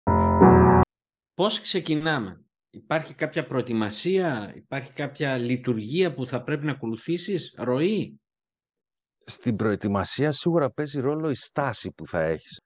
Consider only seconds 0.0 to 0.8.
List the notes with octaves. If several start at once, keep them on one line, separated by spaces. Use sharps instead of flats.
F1
E2 B2 F#3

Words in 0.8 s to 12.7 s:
Πώς ξεκινάμε, υπάρχει κάποια προετοιμασία, υπάρχει κάποια λειτουργία που θα πρέπει να ακολουθήσεις, ροή; Στην προετοιμασία σίγουρα παίζει ρόλο η στάση που θα έχεις.